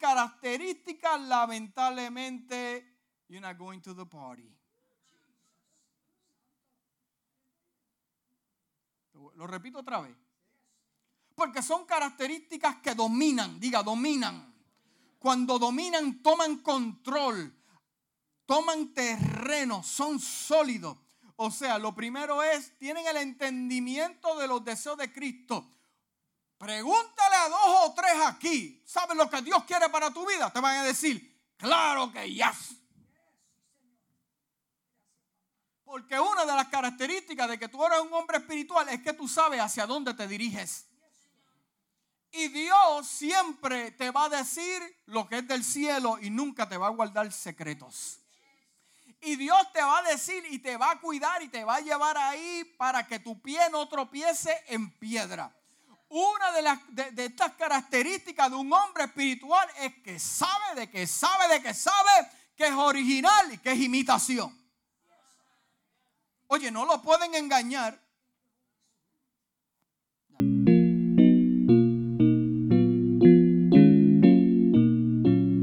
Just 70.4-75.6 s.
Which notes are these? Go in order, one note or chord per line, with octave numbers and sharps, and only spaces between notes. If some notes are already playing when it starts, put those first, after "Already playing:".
Already playing: B2 G#3 C#4
F3 A#3 F4
F#3 B3 D#4
B2 A#3 F4
B2 A#3 D#4
A#2 F#3 B3 F4
F3 B3 F4
D#3 G#3 C#4 F4
F#3 A#3 C#4 F4
B2 A#3 D#4
A#2 F#3 C#4 F4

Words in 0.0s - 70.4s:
características, lamentablemente, you're not going to the party. Lo repito otra vez. Porque son características que dominan, diga, dominan. Cuando dominan, toman control toman terreno, son sólidos. O sea, lo primero es, tienen el entendimiento de los deseos de Cristo. Pregúntale a dos o tres aquí, ¿sabes lo que Dios quiere para tu vida? Te van a decir, claro que ya. Porque una de las características de que tú eres un hombre espiritual es que tú sabes hacia dónde te diriges. Y Dios siempre te va a decir lo que es del cielo y nunca te va a guardar secretos. Y Dios te va a decir y te va a cuidar y te va a llevar ahí para que tu pie no tropiece en piedra. Una de, las, de, estas características de un hombre espiritual es que sabe de que sabe de que sabe que es original y que es imitación. Oye, no lo pueden engañar. Ya